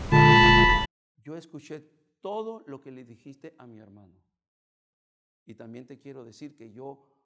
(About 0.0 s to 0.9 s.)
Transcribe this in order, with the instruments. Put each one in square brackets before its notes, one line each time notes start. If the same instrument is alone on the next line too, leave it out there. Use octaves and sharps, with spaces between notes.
[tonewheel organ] A#2 G#3 F4 [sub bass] D3 [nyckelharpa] A5 [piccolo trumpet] B5
[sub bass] E1